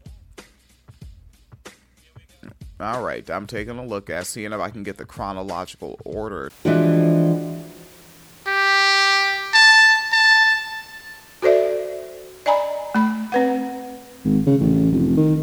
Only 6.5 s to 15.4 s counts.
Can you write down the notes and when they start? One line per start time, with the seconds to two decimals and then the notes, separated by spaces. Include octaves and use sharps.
6.65 E3 F3 G#3 D4 F#4
8.47 G4
9.54 A5
10.12 A5
11.42 F#4 A4 C5 D5 E5
12.46 D5 D#5 G#5 A#5 B5
12.95 A3 B5
13.32 C4 B4 F#5
14.25 G#1
14.47 C#3
14.60 A1
14.92 F1
15.17 D#3